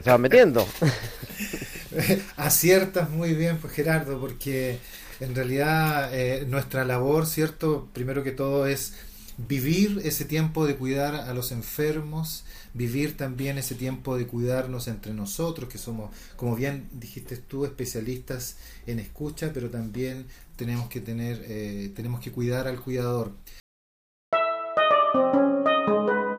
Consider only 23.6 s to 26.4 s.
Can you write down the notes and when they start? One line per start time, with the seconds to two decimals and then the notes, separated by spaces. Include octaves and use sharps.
24.33 E5
24.77 D#5
24.91 D5
25.14 C4
25.33 C#4
25.66 D#5
25.87 G#3
26.08 B4